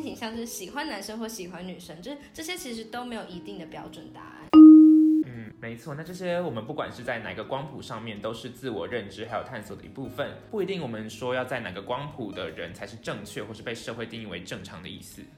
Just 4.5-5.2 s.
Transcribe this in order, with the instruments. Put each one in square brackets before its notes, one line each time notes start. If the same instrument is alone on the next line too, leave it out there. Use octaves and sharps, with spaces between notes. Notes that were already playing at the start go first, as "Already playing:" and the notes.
[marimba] D#4